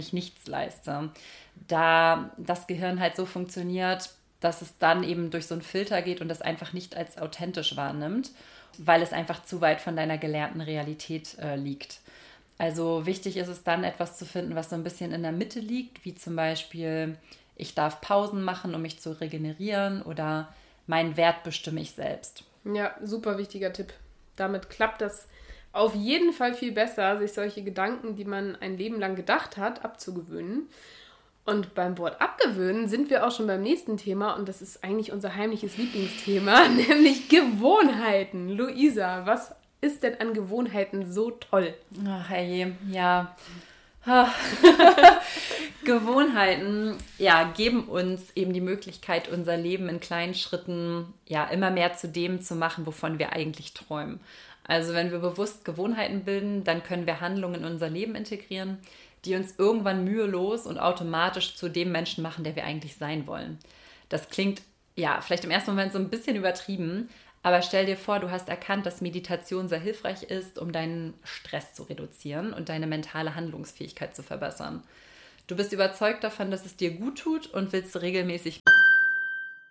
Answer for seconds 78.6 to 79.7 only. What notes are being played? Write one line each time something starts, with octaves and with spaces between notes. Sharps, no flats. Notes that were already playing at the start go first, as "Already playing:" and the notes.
G6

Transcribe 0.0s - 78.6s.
ich nichts leiste. Da das Gehirn halt so funktioniert, dass es dann eben durch so einen Filter geht und das einfach nicht als authentisch wahrnimmt, weil es einfach zu weit von deiner gelernten Realität äh, liegt. Also wichtig ist es dann, etwas zu finden, was so ein bisschen in der Mitte liegt, wie zum Beispiel, ich darf Pausen machen, um mich zu regenerieren oder meinen Wert bestimme ich selbst. Ja, super wichtiger Tipp. Damit klappt das auf jeden Fall viel besser, sich solche Gedanken, die man ein Leben lang gedacht hat, abzugewöhnen. Und beim Wort abgewöhnen sind wir auch schon beim nächsten Thema und das ist eigentlich unser heimliches Lieblingsthema, nämlich Gewohnheiten. Luisa, was ist denn an Gewohnheiten so toll? Ach, hey, ja. Gewohnheiten, ja, geben uns eben die Möglichkeit, unser Leben in kleinen Schritten, ja, immer mehr zu dem zu machen, wovon wir eigentlich träumen. Also wenn wir bewusst Gewohnheiten bilden, dann können wir Handlungen in unser Leben integrieren, die uns irgendwann mühelos und automatisch zu dem Menschen machen, der wir eigentlich sein wollen. Das klingt ja vielleicht im ersten Moment so ein bisschen übertrieben, aber stell dir vor, du hast erkannt, dass Meditation sehr hilfreich ist, um deinen Stress zu reduzieren und deine mentale Handlungsfähigkeit zu verbessern. Du bist überzeugt davon, dass es dir gut tut und willst regelmäßig